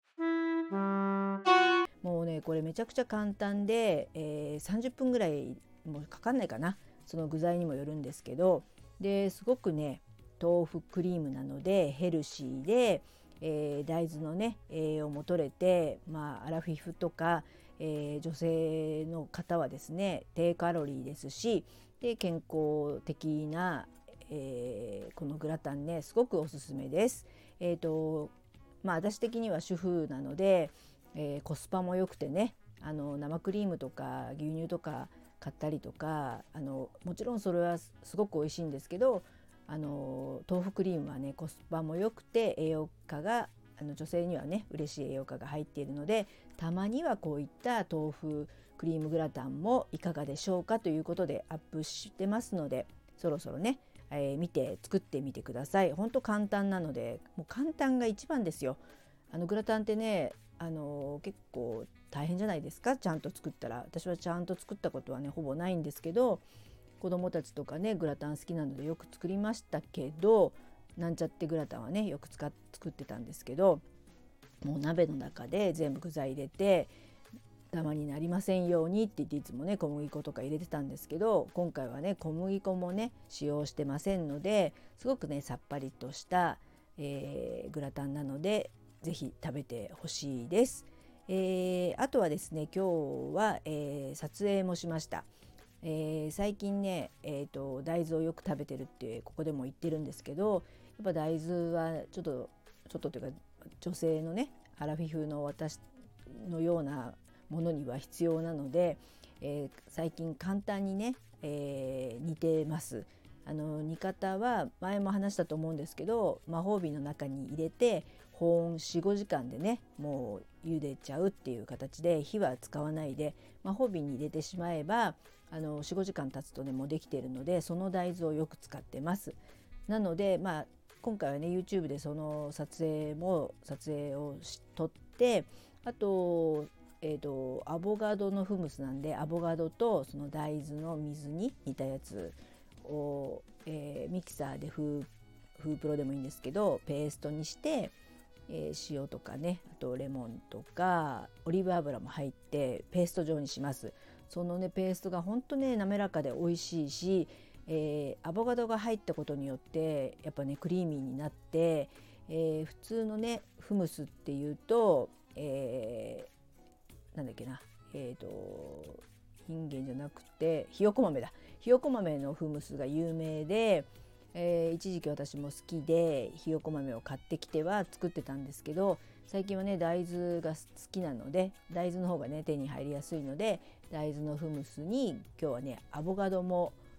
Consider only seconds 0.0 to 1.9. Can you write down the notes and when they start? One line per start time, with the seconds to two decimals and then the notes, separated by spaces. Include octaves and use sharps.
0.18 E4
0.70 G3
1.46 F4 F#4